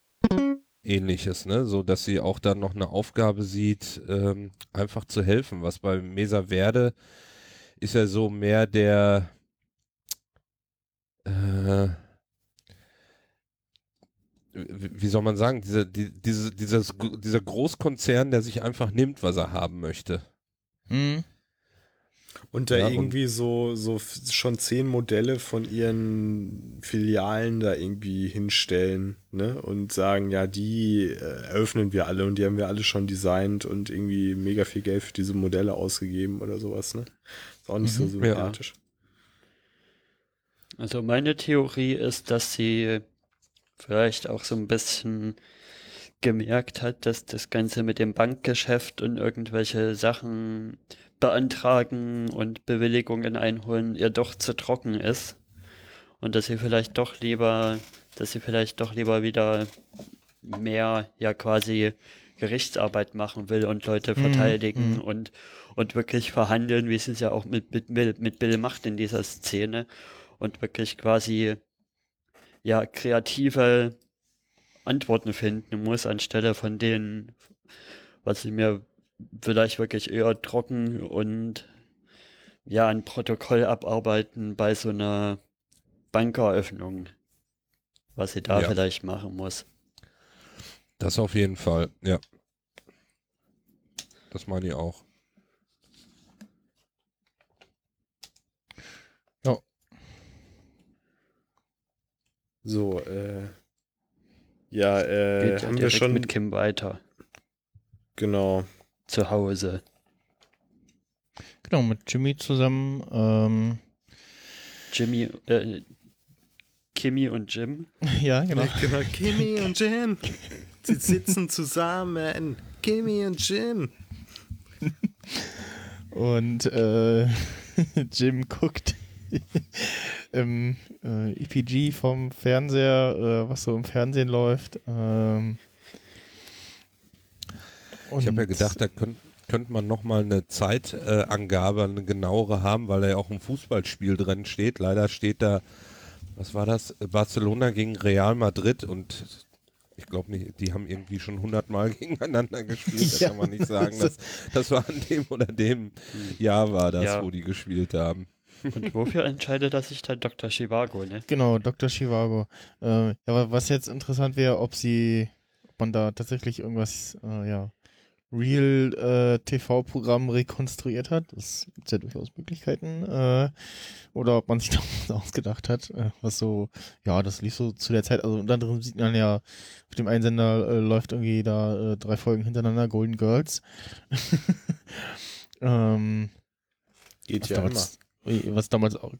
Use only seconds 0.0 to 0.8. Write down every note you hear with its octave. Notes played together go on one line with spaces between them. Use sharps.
A3
F#3
C#4